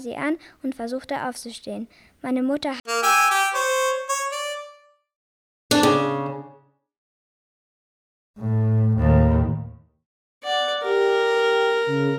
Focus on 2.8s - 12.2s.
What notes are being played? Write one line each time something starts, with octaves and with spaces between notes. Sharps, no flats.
A#3
G4 G#5 E6
G4
C5 C#5
C#5
D5
D4
C#3
A2
D#2 A2
D5 F#5
G4 A#4
C#3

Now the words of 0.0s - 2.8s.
sie an und versuchte aufzustehen. Meine Mutter